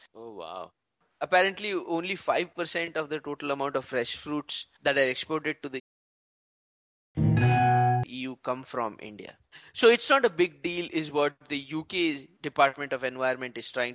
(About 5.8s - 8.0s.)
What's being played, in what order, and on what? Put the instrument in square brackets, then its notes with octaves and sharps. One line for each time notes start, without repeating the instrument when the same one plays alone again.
[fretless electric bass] E2 A2 D#3
[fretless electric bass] B2 [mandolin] F#5 G#5
[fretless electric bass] B2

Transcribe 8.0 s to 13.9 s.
EU come from India. So it's not a big deal, is what the UK Department of Environment is trying